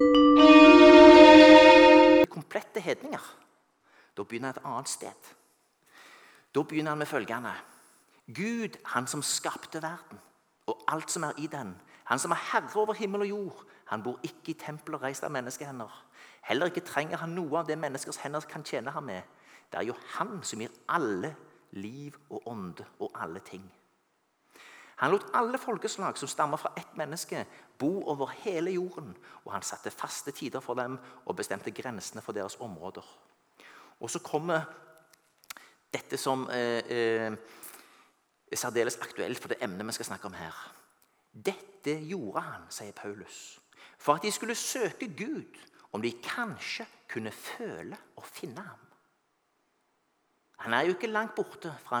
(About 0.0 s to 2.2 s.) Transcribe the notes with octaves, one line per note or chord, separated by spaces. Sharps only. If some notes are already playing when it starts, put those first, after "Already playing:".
Already playing: D4 B4
D4
D4 D#4
F4
F4
C5
C5
F4
C5